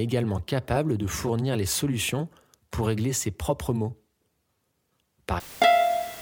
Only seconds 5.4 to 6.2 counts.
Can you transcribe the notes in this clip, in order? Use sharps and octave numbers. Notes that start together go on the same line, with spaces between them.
E5 F5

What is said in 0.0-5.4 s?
également capables de fournir les solutions pour régler ses propres maux. Par